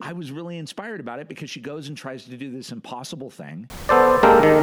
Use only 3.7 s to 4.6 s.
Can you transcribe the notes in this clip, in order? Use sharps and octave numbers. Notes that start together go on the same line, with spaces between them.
B3 A4 C5 D5
G#3 A#3 D4 G4 A4 A#4
D#3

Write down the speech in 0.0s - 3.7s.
I was really inspired about it because she goes and tries to do this impossible thing.